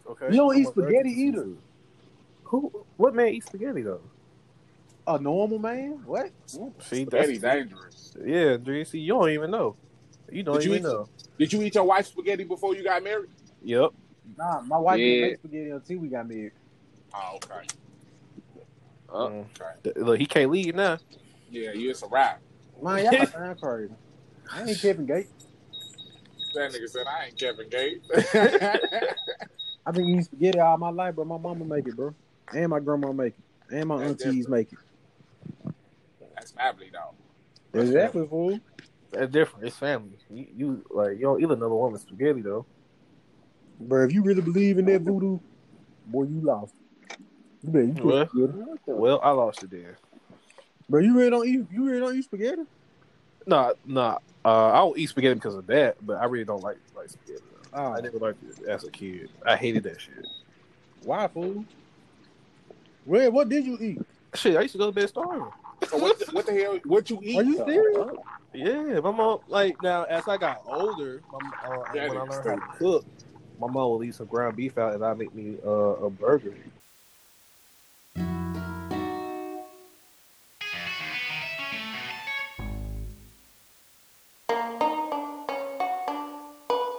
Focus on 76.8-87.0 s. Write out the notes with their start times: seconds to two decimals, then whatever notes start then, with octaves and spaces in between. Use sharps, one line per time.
78.15 F2 F3 F#3 E4 F#4 E5
78.54 E4 A#4
78.91 D#4 F#4 D5 E5
80.61 G#4
80.73 F2
80.88 F#4
81.00 D#2
81.12 B3
81.30 D#3
81.43 E5
81.59 C#4
81.72 A3
81.94 B2
82.11 A5
82.27 C#5
82.59 G#1
84.49 A#3
84.81 D#4
85.12 D4
85.49 C#4
85.80 F#4
86.08 D4
86.70 B4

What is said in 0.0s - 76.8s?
Okay. You don't I'm eat spaghetti either. Who? What man eats spaghetti though? a normal man. What? See, Spaghetti that's dangerous. yeah, Dre. See, you don't even know. You don't Did you even eat- know. Did you eat your wife's spaghetti before you got married? Yep. Nah, my wife Yeah. didn't make spaghetti until we got married. Oh, okay. Uh, Mm. Okay. Th- Look, he can't leave now. Yeah, you it's a wrap. Man, y'all sound crazy. I ain't Kevin Gates. That nigga said I ain't Kevin Gates. I've been eating spaghetti all my life, but my mama make it, bro. And my grandma make it. And my That's aunties make it. That's family though. Exactly, fool. That's different. It's family. You, you like you don't eat another woman's spaghetti though. Bro, if you really believe in that voodoo, boy, you lost. You better, you Well. spaghetti. Well, I lost it then. Bro, you really don't eat. You really don't eat spaghetti. Nah, nah. Uh, I will eat spaghetti because of that, but I really don't like like spaghetti. Oh, I never liked it as a kid. I hated that shit. why, fool? Red, what did you eat? Shit, I used to go to bed starving. So what the, what the hell? What you eat? Are you though? serious? Yeah, my mom like now as I got older, my, uh, when I nigga learned how to cook, my mom would leave some ground beef out and I make me uh, a burger.